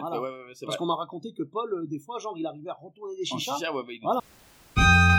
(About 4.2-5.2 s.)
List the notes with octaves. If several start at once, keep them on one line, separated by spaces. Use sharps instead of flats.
F2 G5 D#6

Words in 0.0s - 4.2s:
Voilà. Ouais, ouais, Parce qu'on m'a raconté que Paul, euh, des fois, genre, il arrivait à retourner des En chichas. chicha, ouais, il est Voilà.